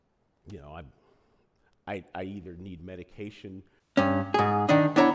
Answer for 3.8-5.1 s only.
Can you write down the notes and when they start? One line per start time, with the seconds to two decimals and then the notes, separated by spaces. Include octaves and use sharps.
3.97 G2 C#4
4.34 G#2 G#4
4.69 D#3 D4 D#4
4.96 B3 D4 E4 C#5 A#5